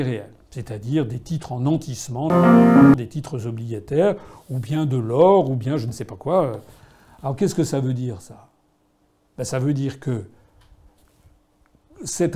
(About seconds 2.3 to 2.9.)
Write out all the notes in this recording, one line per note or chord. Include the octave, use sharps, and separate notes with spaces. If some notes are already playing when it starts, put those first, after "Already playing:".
Already playing: C3 F3
A#3
C#3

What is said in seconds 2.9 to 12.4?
des titres obligataires, ou bien de l'or, ou bien je ne sais pas quoi. Alors qu'est-ce que ça veut dire ça? Ben, Ça veut dire que cet